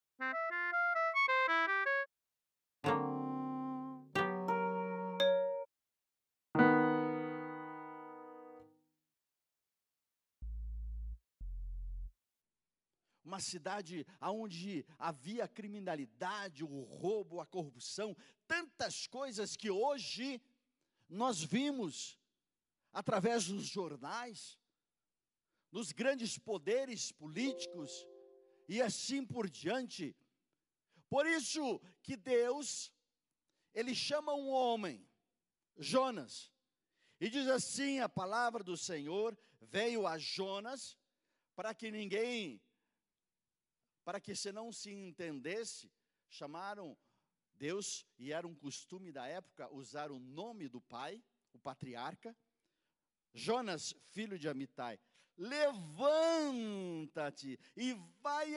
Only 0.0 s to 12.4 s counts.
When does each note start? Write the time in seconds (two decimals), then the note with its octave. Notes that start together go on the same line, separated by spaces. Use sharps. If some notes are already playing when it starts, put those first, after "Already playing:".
0.21 C4
0.33 E5
0.51 F4
0.73 F5
0.95 E5
1.15 C#6
1.28 C5
1.48 E4
1.68 G4
1.86 C#5
2.84 D3 F#3 A#3 C4
4.15 F#3 B3 G4
4.48 A#4
5.20 C#5
6.55 D#3 B3
10.42 A1
11.41 F1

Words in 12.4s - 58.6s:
uma cidade onde havia criminalidade, o roubo, a corrupção, tantas coisas que hoje nós vimos através dos jornais, nos grandes poderes políticos e assim por diante. Por isso que Deus, ele chama um homem, Jonas, e diz assim: a palavra do Senhor veio a Jonas para que ninguém para que se não se entendesse, chamaram Deus, e era um costume da época usar o nome do pai, o patriarca, Jonas, filho de Amitai, levanta-te e vai